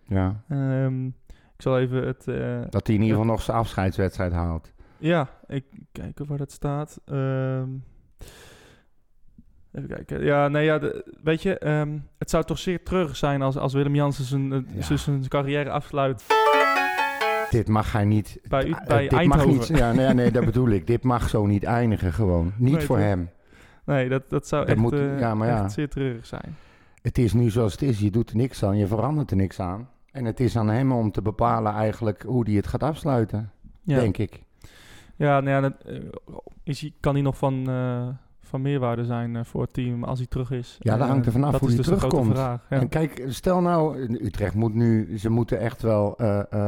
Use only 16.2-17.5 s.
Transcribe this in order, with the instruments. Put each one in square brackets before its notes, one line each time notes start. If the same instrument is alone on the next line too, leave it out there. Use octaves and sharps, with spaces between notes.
[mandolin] A4 E5
D5
C#4
E5
F#4 G#5
C#4 A5
A3 G#5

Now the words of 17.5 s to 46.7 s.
Dit mag hij niet. Bij U- eh, bij dit mag Eindhoven. niet. Ja, nee, nee, dat bedoel ik. Dit mag zo niet eindigen gewoon. Niet Nee, voor hem. Nee, dat, dat zou Dat echt, moet- ja, maar ja. zeer treurig zijn. Het is nu zoals het is. Je doet er niks aan. Je verandert er niks aan. En het is aan hem om te bepalen eigenlijk hoe hij het gaat afsluiten. Ja, Denk ik. ja, nou ja dat, eh, is hij, kan hij nog van, eh, van meerwaarde zijn eh, voor het team als hij terug is? Ja, dat hangt er vanaf hoe hij dus terugkomt. vraag, ja. En kijk, stel nou, Utrecht moet nu, ze moeten echt wel